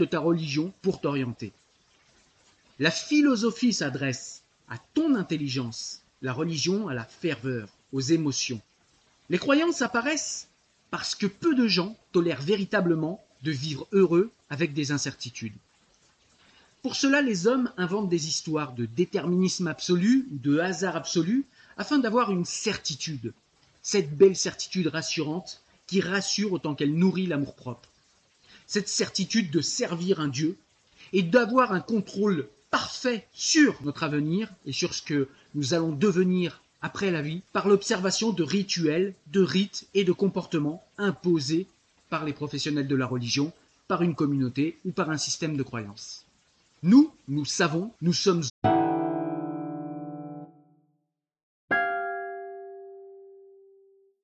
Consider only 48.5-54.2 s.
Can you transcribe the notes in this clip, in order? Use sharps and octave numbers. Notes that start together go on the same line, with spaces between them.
D3 E3 D#4 G4 E5 F#5
G4 F5 G#6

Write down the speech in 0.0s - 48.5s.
de ta religion pour t'orienter. La philosophie s'adresse à ton intelligence, la religion à la ferveur, aux émotions. Les croyances apparaissent parce que peu de gens tolèrent véritablement de vivre heureux avec des incertitudes. Pour cela, les hommes inventent des histoires de déterminisme absolu de hasard absolu afin d'avoir une certitude, cette belle certitude rassurante qui rassure autant qu'elle nourrit l'amour-propre. Cette certitude de servir un Dieu et d'avoir un contrôle parfait sur notre avenir et sur ce que nous allons devenir après la vie par l'observation de rituels, de rites et de comportements imposés par les professionnels de la religion, par une communauté ou par un système de croyance. Nous, nous savons, nous sommes